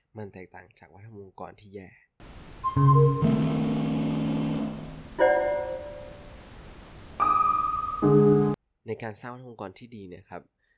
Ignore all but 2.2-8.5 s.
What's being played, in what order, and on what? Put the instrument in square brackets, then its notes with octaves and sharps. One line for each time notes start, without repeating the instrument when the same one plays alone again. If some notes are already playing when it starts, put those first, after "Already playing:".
[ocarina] C6
[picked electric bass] C#3
[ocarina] A#4
[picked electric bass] D#3 A3 C4
[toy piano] E4 F4 C5 D5 F#5
[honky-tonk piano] D6 D#6
D3 G#3